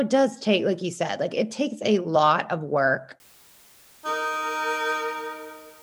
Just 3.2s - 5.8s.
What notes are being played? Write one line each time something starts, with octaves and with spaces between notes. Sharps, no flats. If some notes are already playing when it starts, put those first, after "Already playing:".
D#4 A#4